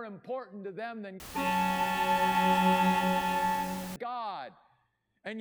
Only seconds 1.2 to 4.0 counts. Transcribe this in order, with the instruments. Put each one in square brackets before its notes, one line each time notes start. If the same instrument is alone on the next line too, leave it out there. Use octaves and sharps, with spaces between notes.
[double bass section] F#3 [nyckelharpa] C#4 [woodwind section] A5